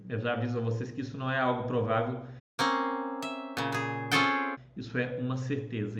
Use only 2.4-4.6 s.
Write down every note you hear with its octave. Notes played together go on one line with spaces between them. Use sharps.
A#3 C4 C#4
E5
A#2 C#3
A#2 G#4
C4 C#4 F4 G#4 A4 G5